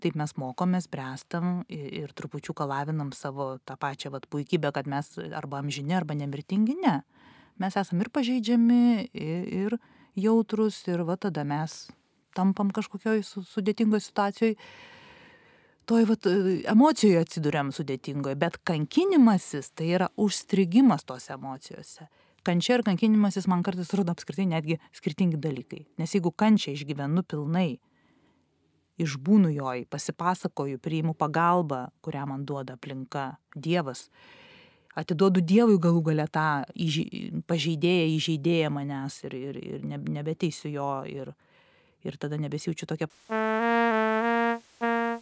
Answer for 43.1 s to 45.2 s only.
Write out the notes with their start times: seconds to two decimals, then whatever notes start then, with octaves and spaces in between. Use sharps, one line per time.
43.31 A3
43.60 A#3
43.91 A3
44.22 A#3
44.82 A#3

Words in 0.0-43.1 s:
taip mes mokomės, brestam ir, ir trupučiuką lavinam savo tą pačią vat, puikybę, kad mes arba amžini, arba nemirtingi, ne. Mes esam ir pažeidžiami, ir, ir jautrus, ir va tada mes tampam kažkokioj sudėtingoje situacijoje toj vat emocijoj atsiduriam sudėtingoj, bet kankinimasis tai yra užstrigimas tos emocijose. Kančia ir kankinimasis man kartais rodo apskritai netgi skirtingi dalykai. Nes jeigu kančia išgyvenu pilnai, išbūnu joj, pasipasakoju, priimu pagalbą, kurią man duoda aplinka, Dievas, atiduodu Dievui galų galę tą pažeidėją, įžeidėją manęs ir, ir, ir nebeteisiu jo ir, ir tada nebesijaučiu tokia